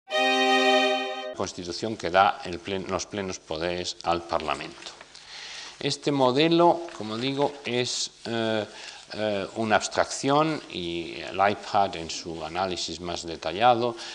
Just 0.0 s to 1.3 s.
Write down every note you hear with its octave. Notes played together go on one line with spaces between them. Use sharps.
C4 G4 D#5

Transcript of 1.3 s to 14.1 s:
constitución que da los plenos poderes al Parlamento. Este modelo, como digo, es eh, eh, una abstracción y el iPad en su análisis más detallado